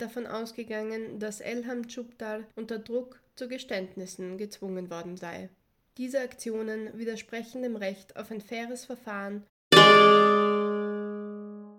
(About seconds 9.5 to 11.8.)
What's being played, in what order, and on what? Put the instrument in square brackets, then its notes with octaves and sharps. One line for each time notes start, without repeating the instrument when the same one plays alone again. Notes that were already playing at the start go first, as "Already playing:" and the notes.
[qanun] G#3 D5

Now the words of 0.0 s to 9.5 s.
davon ausgegangen, dass Elham Chubdar unter Druck zu Geständnissen gezwungen worden sei. Diese Aktionen widersprechen dem Recht auf ein faires Verfahren